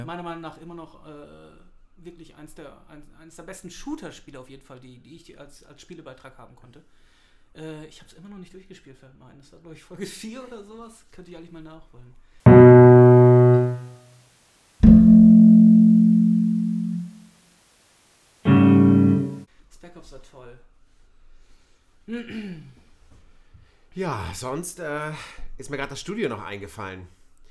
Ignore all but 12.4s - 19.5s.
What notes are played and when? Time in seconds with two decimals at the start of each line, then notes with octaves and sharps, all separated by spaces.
12.46 B2
14.83 F3 A3
18.45 G#2 C#3 G3 A3